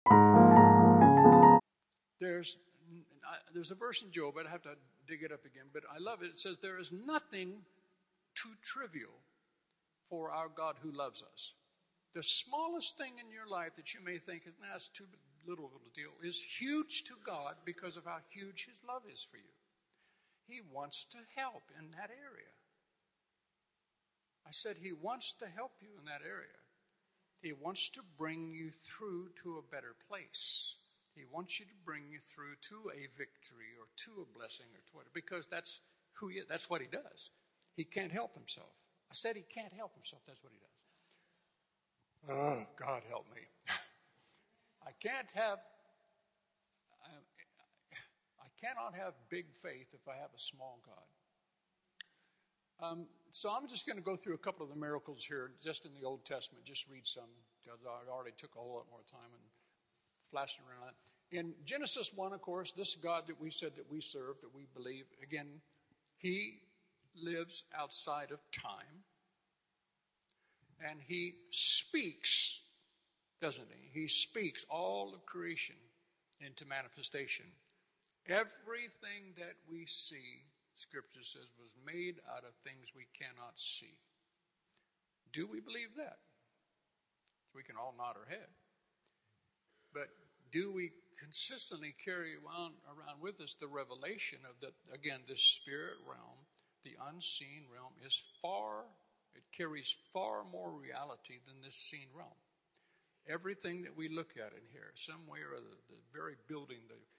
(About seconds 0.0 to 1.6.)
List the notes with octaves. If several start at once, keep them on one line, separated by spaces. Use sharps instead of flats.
B5
G#2 A#5
F3 A#3
A5
G#2 A#5
F3 A#3
C#3 G#5
A5
F3 G#3 B3
A5
A#5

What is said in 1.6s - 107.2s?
There's, there's a verse in Job, I'd have to dig it up again, but I love it. It says, There is nothing too trivial for our God who loves us. The smallest thing in your life that you may think is, nah, that's too little of a deal, is huge to God because of how huge His love is for you. He wants to help in that area. I said, He wants to help you in that area. He wants to bring you through to a better place. He wants you to bring you through to a victory or to a blessing or to whatever, because that's who he is. That's what he does. He can't help himself. I said he can't help himself. That's what he does. Oh, God help me. I can't have, I, I cannot have big faith if I have a small God. Um, so I'm just going to go through a couple of the miracles here, just in the Old Testament. Just read some, because I already took a whole lot more time and flashing around. In Genesis 1, of course, this God that we said that we serve, that we believe, again, he lives outside of time. And he speaks, doesn't he? He speaks all of creation into manifestation. Everything that we see Scripture says, was made out of things we cannot see. Do we believe that? We can all nod our head. But do we consistently carry around, around with us the revelation of that, again, this spirit realm, the unseen realm, is far, it carries far more reality than this seen realm. Everything that we look at in here, some way or other, the very building, the